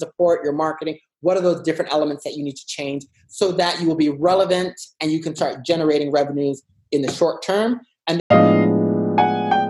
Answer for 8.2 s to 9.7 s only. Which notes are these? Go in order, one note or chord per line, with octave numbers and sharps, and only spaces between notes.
A2 F3 G#3 B3 D4 D#5 F5
F#5 G#5
G5